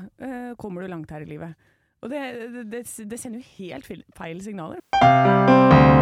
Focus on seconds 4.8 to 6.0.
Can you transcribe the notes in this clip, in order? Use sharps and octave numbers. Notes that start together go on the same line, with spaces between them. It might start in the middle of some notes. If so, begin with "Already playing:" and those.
G5
C3 F5
G3
C4
D2